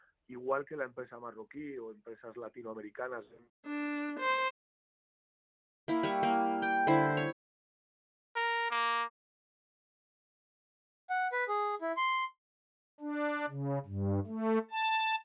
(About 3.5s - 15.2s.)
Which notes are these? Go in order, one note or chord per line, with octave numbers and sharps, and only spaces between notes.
D4
C5
A#3 E4
G3 C#6
A#3
G5
D3 E4 C5
C#5
A#4
A#3
F#5
B4
G#4
E4
C6
D4
C#3
G2
A3
A5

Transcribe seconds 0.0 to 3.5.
igual que la empresa marroquí o empresas latinoamericanas